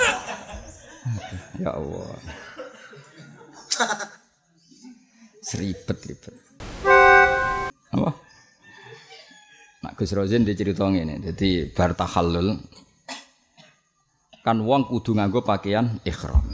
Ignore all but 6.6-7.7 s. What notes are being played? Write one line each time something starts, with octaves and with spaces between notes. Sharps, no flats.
G4 C5 F#5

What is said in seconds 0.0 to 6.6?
Ya Allah. Seribet ribet.